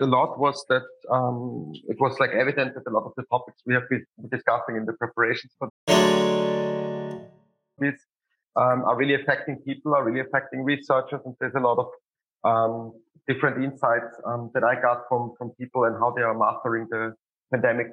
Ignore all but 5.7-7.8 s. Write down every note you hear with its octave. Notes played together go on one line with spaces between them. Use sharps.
D3 F#3 G#3 A3 D4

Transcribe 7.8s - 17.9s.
this um, are really affecting people, are really affecting researchers, and there's a lot of um, different insights um, that I got from from people and how they are mastering the pandemic